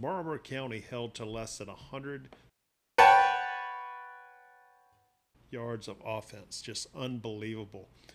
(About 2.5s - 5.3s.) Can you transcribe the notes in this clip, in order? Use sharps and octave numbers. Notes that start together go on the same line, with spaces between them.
B4 C#5 F#5 G5 A5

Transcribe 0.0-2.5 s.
Marlboro County held to less than 100